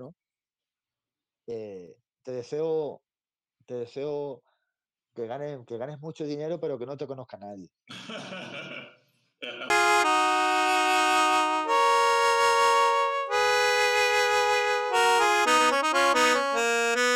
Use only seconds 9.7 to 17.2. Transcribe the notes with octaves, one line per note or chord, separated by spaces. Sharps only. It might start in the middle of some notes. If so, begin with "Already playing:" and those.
Already playing: F4 G#4
D#4 F#4
A#4 C#5
G#4 B4
F#4 A#4
F4 G#4
B3 D#4
B3
C#4
D#4
C#4 F4
B3 D#4
C#4
A#3
B3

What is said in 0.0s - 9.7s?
¿no? Eh, te deseo, te deseo que ganes, que ganes mucho dinero, pero que no te conozca nadie. a,